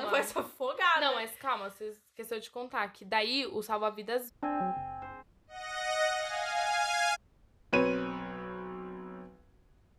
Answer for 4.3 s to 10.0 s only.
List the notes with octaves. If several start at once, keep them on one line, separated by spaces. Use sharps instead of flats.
C4 D4 G#5
F#3
F#1
C5
D#5 F#5 A#6
F5 G#5
B1 C4 B4 C#5 D#7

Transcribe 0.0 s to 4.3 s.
não vai se afogar, Não, mas calma, você esqueceu de contar que daí o salva-vidas